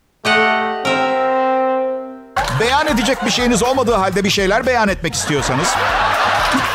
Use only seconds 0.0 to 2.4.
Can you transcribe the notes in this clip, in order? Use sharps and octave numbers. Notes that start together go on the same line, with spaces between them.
A3 G4 D#5 F#5
C4 A#4 E5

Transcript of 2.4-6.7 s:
beyan edecek bir şeyiniz olmadığı halde bir şeyler beyan etmek istiyorsanız...